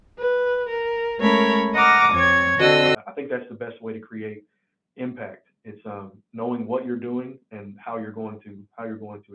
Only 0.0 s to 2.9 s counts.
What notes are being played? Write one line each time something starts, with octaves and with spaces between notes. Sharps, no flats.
B4
A#4
G#3 A3 C#4 A#4 C#5 B5
D#5 F#5 A#5 D6 D#6 F6
F2 C4 C#5 G#6
D3 C4 F#4 D#5 E6